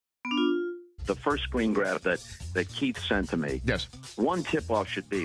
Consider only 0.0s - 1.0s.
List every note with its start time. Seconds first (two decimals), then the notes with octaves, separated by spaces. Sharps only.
0.25 B3
0.31 D4
0.37 F4